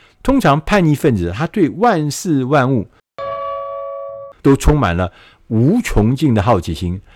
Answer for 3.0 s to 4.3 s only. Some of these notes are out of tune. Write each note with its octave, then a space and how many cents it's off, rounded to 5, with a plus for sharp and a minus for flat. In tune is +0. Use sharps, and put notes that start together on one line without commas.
C#5 +0 E5 +0 C#6 +45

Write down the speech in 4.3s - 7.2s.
都充满了无穷尽的好奇心，